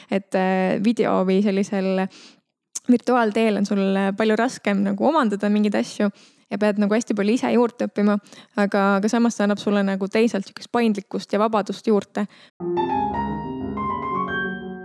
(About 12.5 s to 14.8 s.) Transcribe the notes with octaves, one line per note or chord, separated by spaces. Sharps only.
F3
C3 A5
C#2 G#5
C#2 A#5
D#3
C3
C#2
D#2 C6
C#3 B5
C6
F#3 C#6
D#2 G6
F#3
F#3